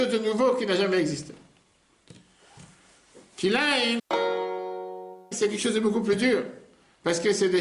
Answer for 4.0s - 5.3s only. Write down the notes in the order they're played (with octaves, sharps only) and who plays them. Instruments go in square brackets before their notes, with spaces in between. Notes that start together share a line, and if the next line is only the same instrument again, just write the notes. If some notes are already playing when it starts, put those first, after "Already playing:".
[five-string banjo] F#3 A#4